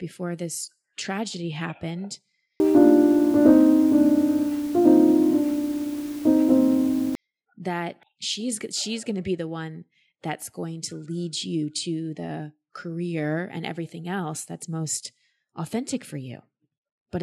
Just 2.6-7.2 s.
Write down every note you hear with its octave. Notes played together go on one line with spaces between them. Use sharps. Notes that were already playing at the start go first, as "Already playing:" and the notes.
Already playing: D#4 G4
D4 F4
D4
C4 D#4
D4
F4
C4 D#4
D4
C4 D#4
C4 D#4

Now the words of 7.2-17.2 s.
that she's she's going to be the one that's going to lead you to the career and everything else that's most authentic for you. But